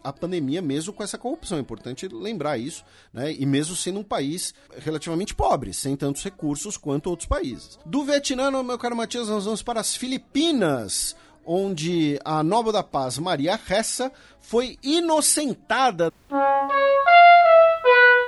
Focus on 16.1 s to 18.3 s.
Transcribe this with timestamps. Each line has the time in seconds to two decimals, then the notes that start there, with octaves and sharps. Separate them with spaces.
16.32 C#4
16.69 C#5
17.06 F5
17.43 E5
17.84 B4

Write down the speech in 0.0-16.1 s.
à pandemia, mesmo com essa corrupção. É importante lembrar isso, né? e mesmo sendo um país relativamente pobre, sem tantos recursos quanto outros países. Do Vietnã, meu caro Matias, nós vamos para as Filipinas, onde a Nobel da Paz Maria Ressa foi inocentada